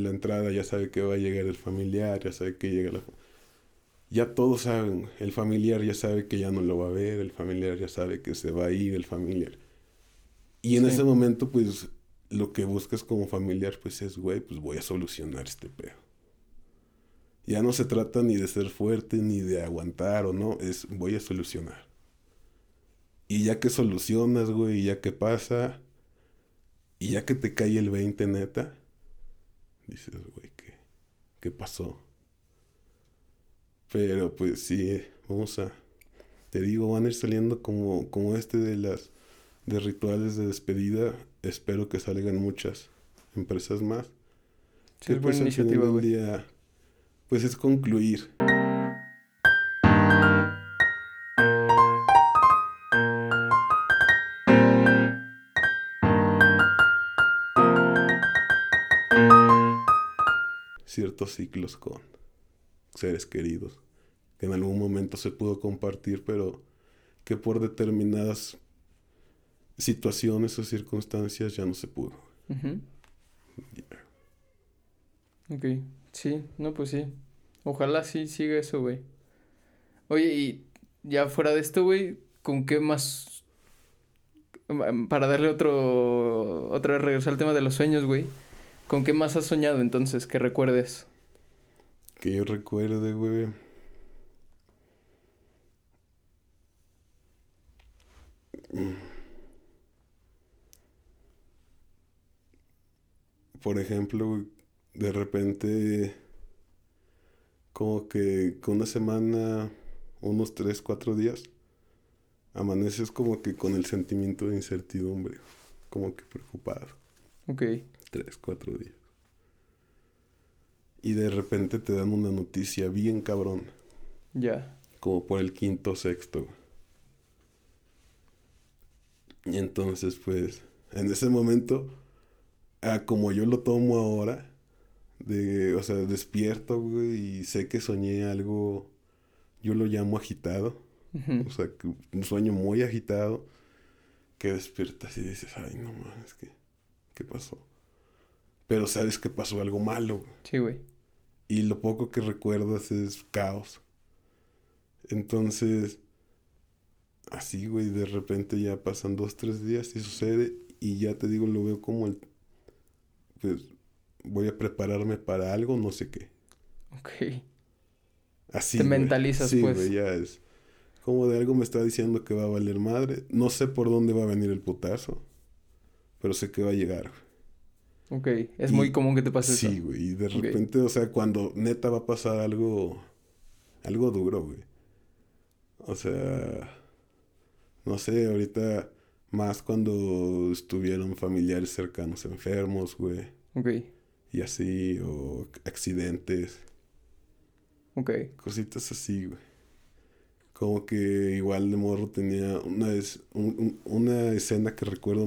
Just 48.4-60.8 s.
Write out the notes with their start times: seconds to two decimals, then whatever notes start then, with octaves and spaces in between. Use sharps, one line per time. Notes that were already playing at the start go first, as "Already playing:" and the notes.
Already playing: C3 G3 A#3
48.48 A#6
49.45 G6
49.83 G2 D#3 A#3
50.10 G6
50.22 F6
50.80 A#6
51.38 A#2 A#3 G6
51.69 A#5
51.77 C6
52.09 G5
52.15 A#5
52.35 D#6
52.43 C6
52.50 D#6
52.92 A#2 A#3 G6
53.31 F6
53.51 C6
53.70 D#6
53.90 G6
54.01 G6
54.09 A#6
54.47 A#2 G3 C4
54.86 G6
55.56 A#6
55.63 G6
56.02 G2 D#3 A#3
56.41 G6
56.59 F6
56.79 F6
57.18 F6
57.56 C3 F3 A#3 D#6
57.76 F6
57.96 G6
58.09 A#6
58.23 G6
58.35 A#6
58.50 G6
58.73 A#6
58.91 A#6
59.11 A#2 A#3 G6
59.30 D#6
59.49 C6
59.88 D#6
60.19 D#6
60.27 F6